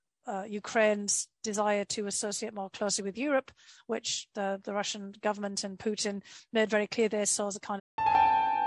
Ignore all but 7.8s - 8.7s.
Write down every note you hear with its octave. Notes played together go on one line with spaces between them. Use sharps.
A5
G#5
G5 A5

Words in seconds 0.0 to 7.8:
uh, Ukraine's desire to associate more closely with Europe, which the, the Russian government and Putin made very clear they saw as a kind